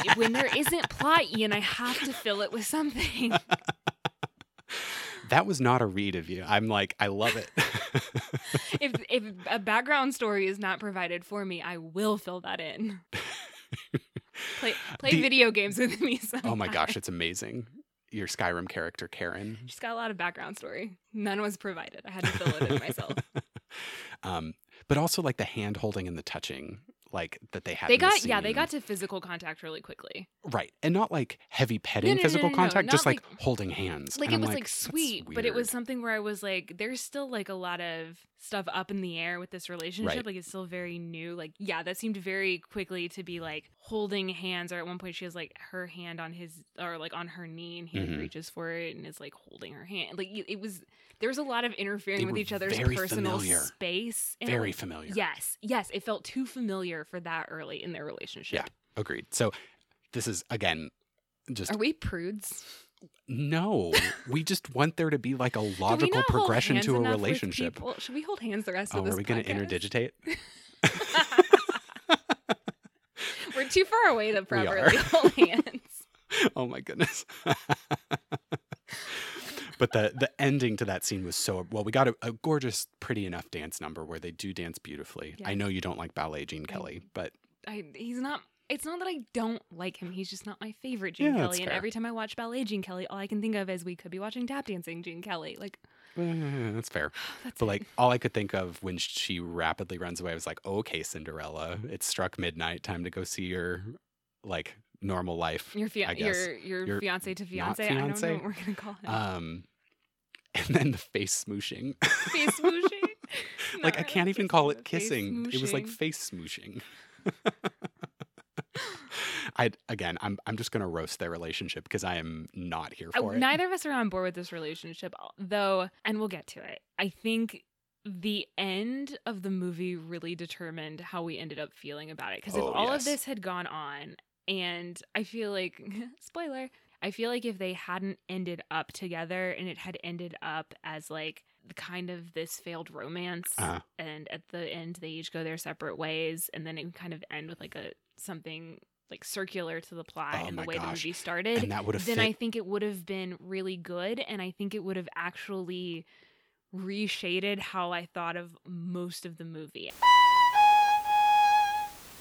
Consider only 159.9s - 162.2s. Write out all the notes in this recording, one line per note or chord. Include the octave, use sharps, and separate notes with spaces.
B5
G#5
G#5